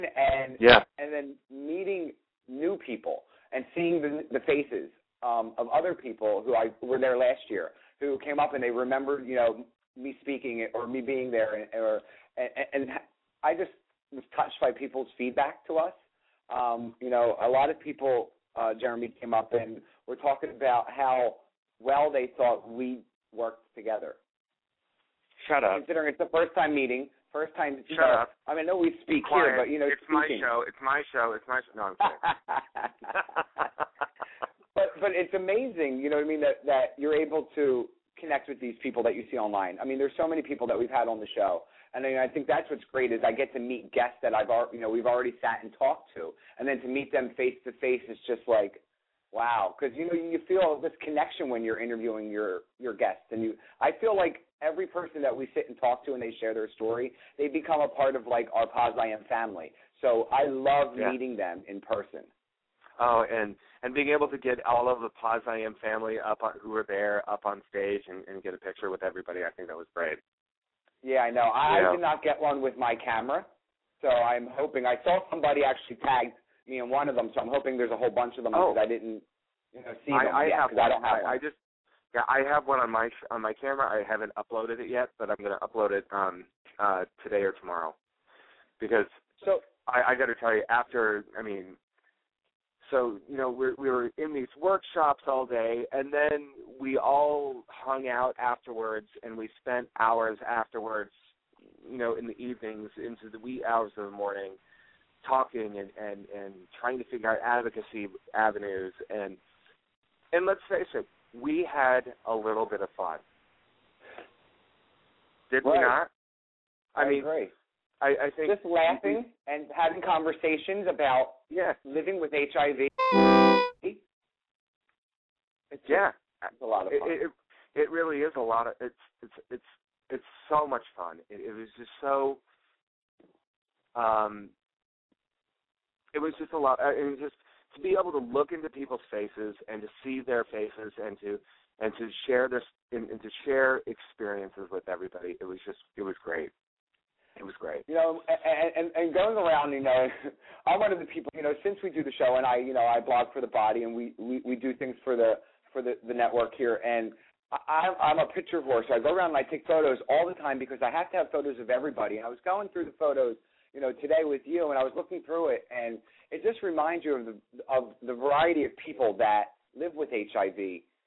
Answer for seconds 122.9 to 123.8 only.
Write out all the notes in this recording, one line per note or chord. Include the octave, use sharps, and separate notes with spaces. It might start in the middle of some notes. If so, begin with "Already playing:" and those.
C5
G3 C4 E4 G4 B4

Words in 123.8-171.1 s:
It's just- yeah. it's a lot of It, fun. it it really is a lot of it's it's it's it's so much fun. It, it was just so um it was just a lot uh, it was just to be able to look into people's faces and to see their faces and to and to share this and, and to share experiences with everybody. It was just it was great. It was great. you know, and, and and going around, you know, I'm one of the people, you know, since we do the show, and I, you know, I blog for the body, and we we, we do things for the for the the network here, and I, I'm a picture whore, so I go around and I take photos all the time because I have to have photos of everybody. And I was going through the photos, you know, today with you, and I was looking through it, and it just reminds you of the of the variety of people that live with HIV.